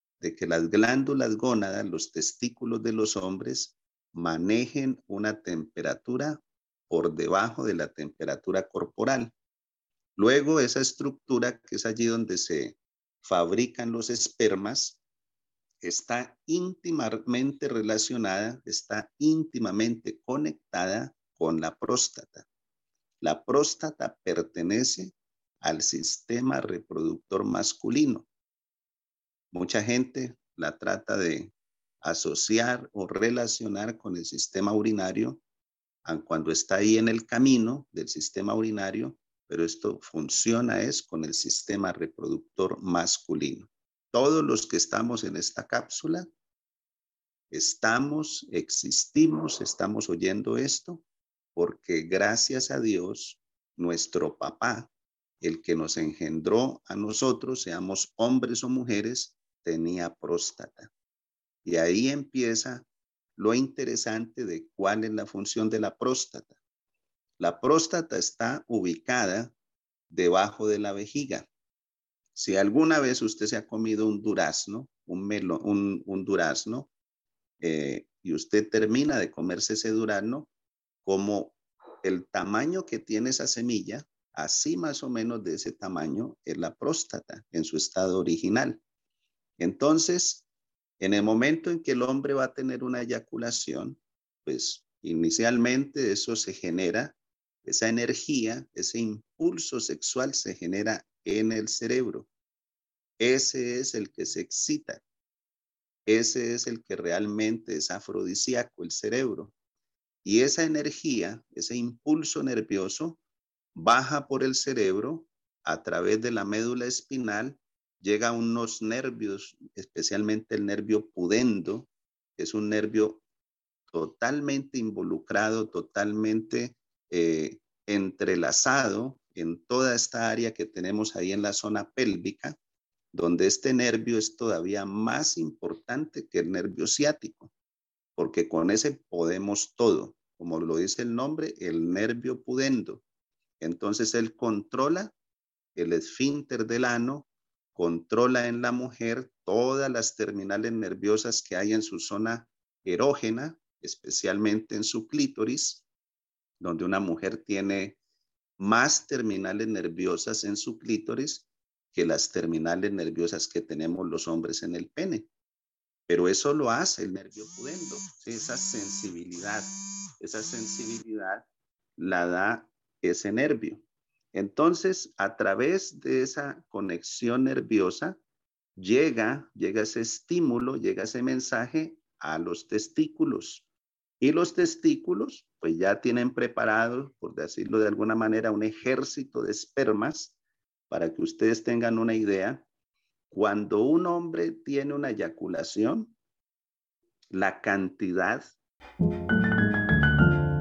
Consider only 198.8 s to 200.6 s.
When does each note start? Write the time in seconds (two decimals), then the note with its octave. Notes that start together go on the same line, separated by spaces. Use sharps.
198.99 F2 F3 G#3
199.29 A2 F#3 A3 F#6
199.44 A6
199.52 F#6
199.58 G#2 G#3 G#6
199.74 G#6
199.88 D2 C#3 F3 A3 G#6
200.03 F#6
200.19 F2 D3 F3 F6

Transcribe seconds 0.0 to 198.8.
de que las glándulas gónadas, los testículos de los hombres, manejen una temperatura por debajo de la temperatura corporal. Luego esa estructura, que es allí donde se fabrican los espermas, está íntimamente relacionada, está íntimamente conectada con la próstata. La próstata pertenece al sistema reproductor masculino. Mucha gente la trata de asociar o relacionar con el sistema urinario cuando está ahí en el camino del sistema urinario, pero esto funciona es con el sistema reproductor masculino. Todos los que estamos en esta cápsula, estamos, existimos, estamos oyendo esto, porque gracias a Dios, nuestro papá, el que nos engendró a nosotros, seamos hombres o mujeres, tenía próstata. Y ahí empieza lo interesante de cuál es la función de la próstata. La próstata está ubicada debajo de la vejiga. Si alguna vez usted se ha comido un durazno, un, melo, un, durazno, eh, y usted termina de comerse ese durazno, como el tamaño que tiene esa semilla, así más o menos de ese tamaño es la próstata en su estado original. Entonces, en el momento en que el hombre va a tener una eyaculación, pues inicialmente eso se genera, esa energía, ese impulso sexual se genera en el cerebro. Ese es el que se excita. Ese es el que realmente es afrodisíaco, el cerebro. Y esa energía, ese impulso nervioso, baja por el cerebro a través de la médula espinal llega a unos nervios, especialmente el nervio pudendo, que es un nervio totalmente involucrado, totalmente eh, entrelazado en toda esta área que tenemos ahí en la zona pélvica, donde este nervio es todavía más importante que el nervio ciático, porque con ese podemos todo, como lo dice el nombre, el nervio pudendo. Entonces él controla el esfínter del ano, controla en la mujer todas las terminales nerviosas que hay en su zona erógena, especialmente en su clítoris, donde una mujer tiene más terminales nerviosas en su clítoris que las terminales nerviosas que tenemos los hombres en el pene. Pero eso lo hace el nervio pudendo, esa sensibilidad, esa sensibilidad la da ese nervio. Entonces, a través de esa conexión nerviosa, llega, llega ese estímulo, llega ese mensaje a los testículos. Y los testículos, pues ya tienen preparado, por decirlo de alguna manera, un ejército de espermas para que ustedes tengan una idea. Cuando un hombre tiene una eyaculación, la cantidad,